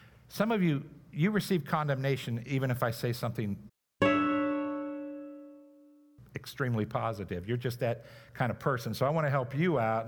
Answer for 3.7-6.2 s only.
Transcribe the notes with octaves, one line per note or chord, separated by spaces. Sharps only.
D4 C#5 E5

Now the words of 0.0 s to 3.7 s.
Some of you, you receive condemnation even if I say something